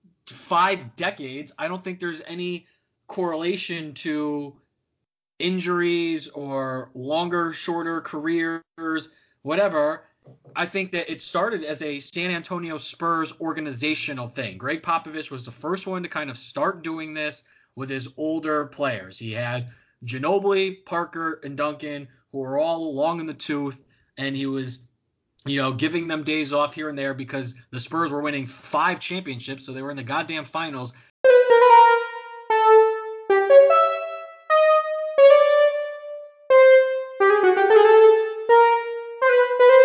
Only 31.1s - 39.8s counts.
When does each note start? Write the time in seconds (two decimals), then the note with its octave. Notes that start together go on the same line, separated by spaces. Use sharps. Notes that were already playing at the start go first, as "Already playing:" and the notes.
31.24 C5
31.30 B4
31.50 A#4
31.61 B4
31.70 A#4
32.50 A4
33.30 G4
33.50 C#5
33.70 E5
34.50 D#5
35.18 C#5
35.30 D5
36.50 C5
37.20 G4
37.30 G#4
37.43 F#4
37.57 G4
37.70 A4
37.76 G#4
37.85 A4
38.49 A#4
39.22 C5
39.29 B4
39.60 B4
39.69 C5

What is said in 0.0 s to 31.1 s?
five decades, I don't think there's any correlation to injuries or longer, shorter careers, whatever. I think that it started as a San Antonio Spurs organizational thing. Gregg Popovich was the first one to kind of start doing this with his older players. He had Ginobili, Parker, and Duncan, who were all long in the tooth, and he was, you know, giving them days off here and there because the Spurs were winning five championships, so they were in the goddamn finals